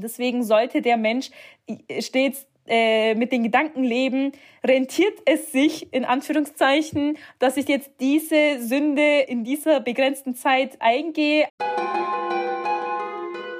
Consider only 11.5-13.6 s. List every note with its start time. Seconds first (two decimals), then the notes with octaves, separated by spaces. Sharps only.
11.60 B4 G#5
11.77 F4 G5
11.94 F4 G#5
12.13 B4
12.30 B4 G5
12.47 F4
12.64 B4 G#5
12.82 F4
12.99 G#4
13.17 F4
13.34 B4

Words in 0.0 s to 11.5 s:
Deswegen sollte der Mensch stets äh, mit den Gedanken leben, rentiert es sich in Anführungszeichen, dass ich jetzt diese Sünde in dieser begrenzten Zeit eingehe,